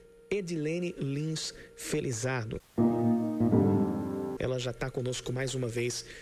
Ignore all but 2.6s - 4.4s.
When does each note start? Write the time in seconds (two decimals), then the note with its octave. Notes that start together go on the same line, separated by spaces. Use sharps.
2.78 A#2 D#3 A#3 D#4
3.40 A#2
3.52 F2 G#2 D3 G3